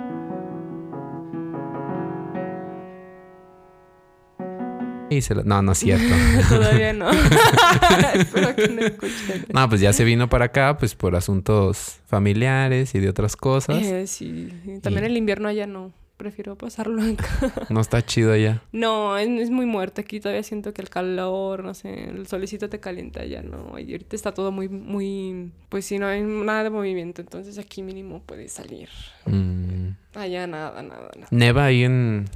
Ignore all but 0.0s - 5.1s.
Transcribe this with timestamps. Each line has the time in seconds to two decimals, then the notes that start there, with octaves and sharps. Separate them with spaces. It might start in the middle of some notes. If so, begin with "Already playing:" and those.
Already playing: B3 C#4
0.10 E3
0.30 F#3
0.51 E3
0.71 E3
0.92 C#3
1.13 E3
1.33 E3
1.54 C#3
1.74 C#3
1.89 F#3
1.95 E3
2.35 F#3
4.39 F#3
4.59 B3
4.80 B3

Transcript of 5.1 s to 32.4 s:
y se la... No, no es cierto. Todavía no. Espero que no escuchen. no, pues ya se vino para acá pues por asuntos familiares y de otras cosas. Eh, sí, sí. también Y- el invierno allá no. Prefiero pasarlo acá. No está chido allá. No, es, es muy muerto. Aquí todavía siento que el calor, no sé, el solecito te calienta allá, ¿no? Y ahorita está todo muy, muy... Pues sí, no hay nada de movimiento. Entonces aquí mínimo puedes salir. Mm. Allá nada, nada, nada. ¿Neva ahí en